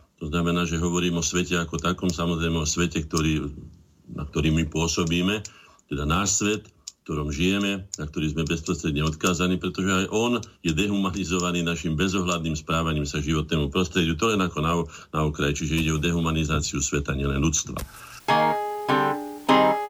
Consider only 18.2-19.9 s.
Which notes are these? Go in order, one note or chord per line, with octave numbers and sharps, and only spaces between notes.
D#3 A#3 D#4 G#4
D3 G3 C4
D#3 G3 C4 D#4 G#4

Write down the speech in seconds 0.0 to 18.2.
To znamená, že hovorím o svete ako takom, samozrejme o svete, ktorý, na ktorý my pôsobíme, teda náš svet, ktorom žijeme, na ktorý sme bezprostredne odkázaní, pretože aj on je dehumanizovaný našim bezohľadným správaním sa životnému prostrediu. To len ako na, na okraj, čiže ide o dehumanizáciu sveta, nielen ľudstva.